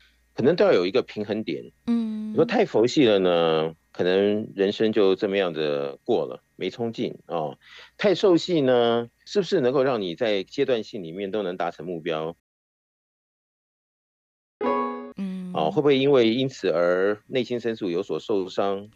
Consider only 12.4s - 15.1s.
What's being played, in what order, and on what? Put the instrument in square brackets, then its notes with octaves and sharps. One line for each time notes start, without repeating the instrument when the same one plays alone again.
[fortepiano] G#4
B3
C#5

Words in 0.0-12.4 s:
可能都要有一个平衡点。嗯，你说太佛系了呢，可能人生就这么样的过了，没冲劲哦。太受系呢，是不是能够让你在阶段性里面都能达成目标？